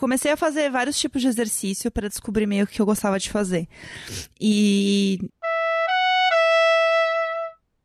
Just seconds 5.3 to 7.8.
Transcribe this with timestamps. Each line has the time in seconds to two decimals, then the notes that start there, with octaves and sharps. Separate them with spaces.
5.43 E5
5.88 F#5
6.31 E5